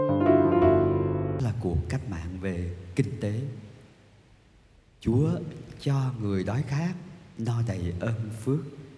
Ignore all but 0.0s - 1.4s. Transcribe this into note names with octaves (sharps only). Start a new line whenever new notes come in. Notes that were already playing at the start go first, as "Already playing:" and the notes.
Already playing: D3 C5
G2
F4
D3 E4 F#4
F3
F4
G1 E4 F#4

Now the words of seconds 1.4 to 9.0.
là cuộc cách mạng về kinh tế. Chúa cho người đói khát, no đầy ơn phước